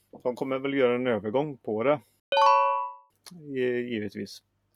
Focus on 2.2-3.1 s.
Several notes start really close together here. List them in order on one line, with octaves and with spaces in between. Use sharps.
C#5 A5 C#6 B5